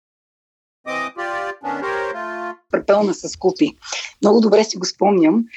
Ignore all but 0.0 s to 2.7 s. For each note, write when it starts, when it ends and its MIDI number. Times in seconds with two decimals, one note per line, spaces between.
0.87 1.07 52
0.87 1.07 60
0.87 1.07 75
0.87 1.07 86
0.87 1.07 87
1.17 1.50 65
1.17 1.50 67
1.17 1.50 74
1.63 1.81 51
1.63 1.81 59
1.63 1.81 61
1.63 1.81 62
1.82 2.11 67
1.82 2.11 70
1.82 2.11 72
1.82 2.11 73
2.13 2.51 57
2.13 2.51 65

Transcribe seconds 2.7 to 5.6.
препълна с купи. Много добре си го спомням.